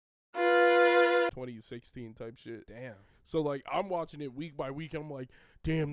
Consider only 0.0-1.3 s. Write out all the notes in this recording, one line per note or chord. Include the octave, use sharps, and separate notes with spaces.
F4 B4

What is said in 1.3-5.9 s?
2016 type shit. Damn. So like I'm watching it week by week. I'm like, damn,